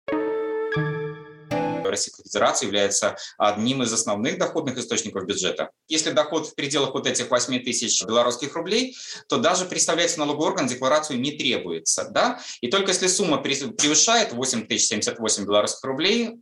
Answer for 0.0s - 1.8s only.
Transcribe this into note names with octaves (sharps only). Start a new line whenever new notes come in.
D#4 A4 C#5
D#3 D6 G#6
E3 C4 D4 G#5